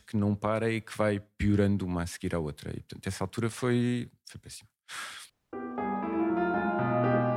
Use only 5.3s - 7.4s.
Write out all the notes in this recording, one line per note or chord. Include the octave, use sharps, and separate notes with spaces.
B3 G4
G3 G#4
A3 E4
E4
F4
F#3
F4
G#3 F4
B2
G#3 G4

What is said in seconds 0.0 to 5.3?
que não para e que vai piorando uma a seguir à outra. E, portanto, essa altura foi, foi péssima.